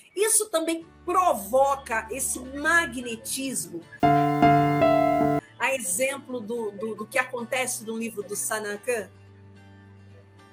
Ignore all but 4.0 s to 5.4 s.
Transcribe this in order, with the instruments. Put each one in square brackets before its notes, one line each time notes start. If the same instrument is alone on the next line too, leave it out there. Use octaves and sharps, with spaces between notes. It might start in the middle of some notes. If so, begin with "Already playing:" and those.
[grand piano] D3 F5
D3 F5
D3 E5
D3